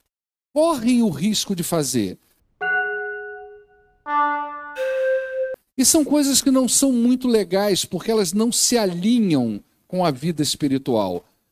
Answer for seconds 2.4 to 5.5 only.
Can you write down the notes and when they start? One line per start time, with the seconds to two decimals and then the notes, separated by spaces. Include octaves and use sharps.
2.61 G#4 F#5 F#6 F7
4.07 D4
4.77 C5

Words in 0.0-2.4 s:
correm o risco de fazer.